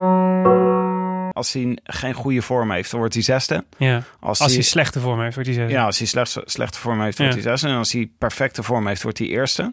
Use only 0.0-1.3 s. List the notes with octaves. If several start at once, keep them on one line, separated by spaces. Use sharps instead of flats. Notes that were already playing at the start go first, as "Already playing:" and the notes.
Already playing: F#3
F#4 B4 F#5 C#6